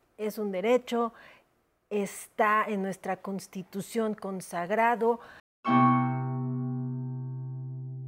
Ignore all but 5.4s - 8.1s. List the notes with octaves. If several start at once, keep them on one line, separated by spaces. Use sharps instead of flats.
C3 B3 E4 G5 C#6 E6